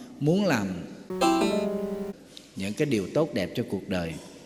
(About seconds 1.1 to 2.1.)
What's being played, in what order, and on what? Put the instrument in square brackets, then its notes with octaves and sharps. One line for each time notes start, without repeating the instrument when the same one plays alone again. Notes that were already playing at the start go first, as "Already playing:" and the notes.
Already playing: [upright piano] F#3
[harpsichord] C4 E4 G4 C5
[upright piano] G3 [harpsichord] A3
[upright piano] G#3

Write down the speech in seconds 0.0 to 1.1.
muốn làm